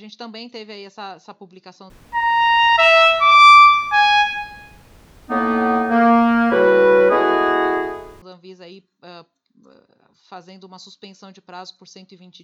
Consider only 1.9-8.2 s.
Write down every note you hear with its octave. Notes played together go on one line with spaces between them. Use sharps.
A#5
E5
D6
G#5
A2 A#3 B3 D#4
A#3
A2 C#3 G3 F#4 B4
G#3 A3 B3 E4 F#4 G#4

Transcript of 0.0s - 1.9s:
gente também teve aí essa, essa publicação